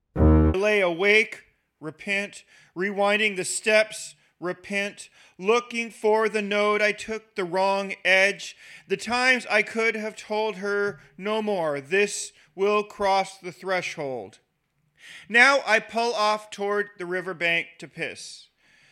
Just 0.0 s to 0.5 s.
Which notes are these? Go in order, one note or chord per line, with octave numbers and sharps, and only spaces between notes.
D#2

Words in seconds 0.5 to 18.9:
lay awake, repent, rewinding the steps, repent, looking for the node I took the wrong edge. The times I could have told her no more, this will cross the threshold. Now I pull off toward the riverbank to piss.